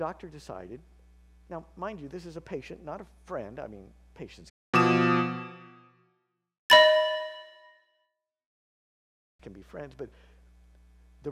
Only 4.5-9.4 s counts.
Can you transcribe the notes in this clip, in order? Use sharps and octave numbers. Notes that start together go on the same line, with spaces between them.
B2 F3 D6 D#6 E7
D#5 B5 A6